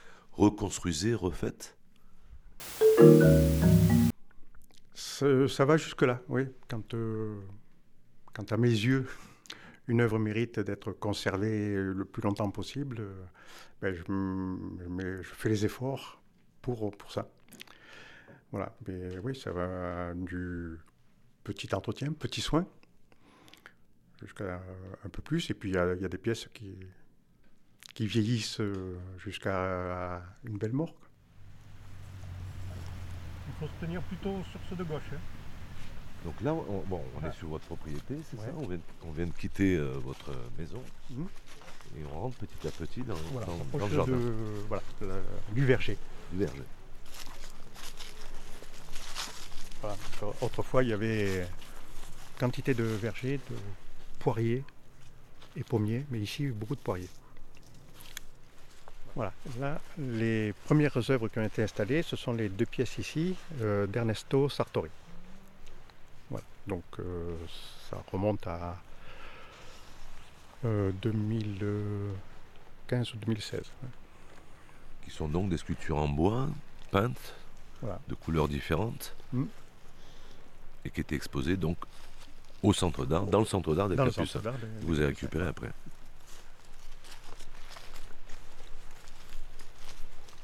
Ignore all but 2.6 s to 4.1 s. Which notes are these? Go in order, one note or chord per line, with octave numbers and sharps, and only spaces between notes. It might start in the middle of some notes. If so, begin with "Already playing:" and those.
A4
D#3 G3 A#3 D#4 F4 A#4
D2 D#3 C#5 F#6
G#2 E3 F3 G3
A#3